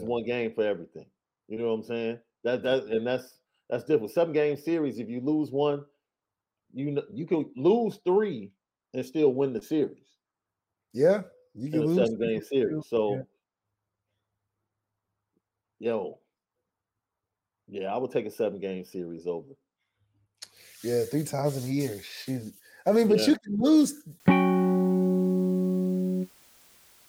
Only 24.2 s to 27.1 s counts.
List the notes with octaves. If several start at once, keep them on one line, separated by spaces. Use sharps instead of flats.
F#3 C#4 F#4 G5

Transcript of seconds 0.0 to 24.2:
It's one game for everything. You know what I'm saying? That that and that's that's different. Seven game series. If you lose one, you know you can lose three and still win the series. Yeah, you can lose seven game series. So, yeah. yo, yeah, I would take a seven game series over. Yeah, three times in a year. Shoot. I mean, but yeah. you can lose.